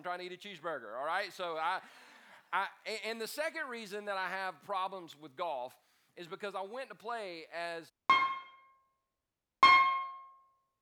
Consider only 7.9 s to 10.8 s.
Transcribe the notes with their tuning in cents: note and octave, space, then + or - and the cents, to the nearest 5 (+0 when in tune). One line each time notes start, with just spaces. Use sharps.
C6 +40
C6 +45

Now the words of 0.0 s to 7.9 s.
trying to eat a cheeseburger, all right? So I, I, and the second reason that I have problems with golf is because I went to play as